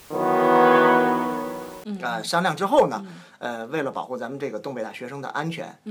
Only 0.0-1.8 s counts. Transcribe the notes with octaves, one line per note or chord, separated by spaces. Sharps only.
D#3 E3 F#3 B3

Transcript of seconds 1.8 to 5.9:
啊、商量之后呢，呃，为了保护咱们这个东北大学生的安全，